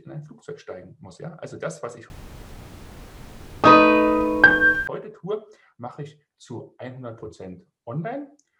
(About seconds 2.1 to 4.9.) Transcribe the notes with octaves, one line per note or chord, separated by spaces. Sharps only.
A3 D#4 B4 D#6
G6